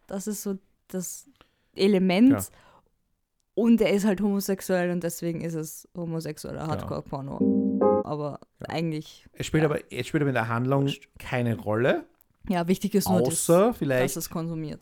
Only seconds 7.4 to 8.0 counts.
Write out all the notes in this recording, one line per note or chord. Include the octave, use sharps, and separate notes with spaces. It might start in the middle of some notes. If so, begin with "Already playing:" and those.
Already playing: G#2 G3 C4 A#4
G#4 C5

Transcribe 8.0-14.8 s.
Aber eigentlich, Es spielt, Ja. aber, es spielt aber in der Handlung keine Rolle, ja, wichtig ist nur, das, außer dass vielleicht, es konsumiert.